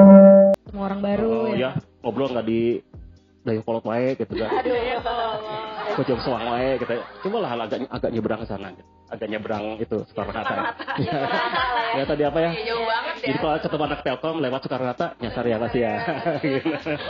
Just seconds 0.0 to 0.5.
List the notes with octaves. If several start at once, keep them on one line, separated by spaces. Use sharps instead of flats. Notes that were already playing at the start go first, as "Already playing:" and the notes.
Already playing: G3